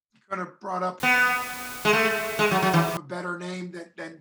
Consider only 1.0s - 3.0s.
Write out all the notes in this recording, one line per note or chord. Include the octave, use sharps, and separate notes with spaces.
B3
G#3
A3
G#3
F#3
F#3
E3